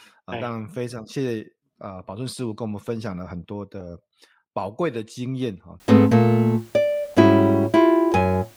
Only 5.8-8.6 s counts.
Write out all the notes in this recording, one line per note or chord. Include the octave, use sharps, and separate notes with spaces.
G#2 A3 B3 C4
A#2 A3 A#3
D5
G#2 G3 C#4 E4 F#4
E4 F4 G4
F#2 G#5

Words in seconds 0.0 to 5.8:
啊，当然非常谢谢啊，宝顺师傅跟我们分享了很多的宝贵的经验哈。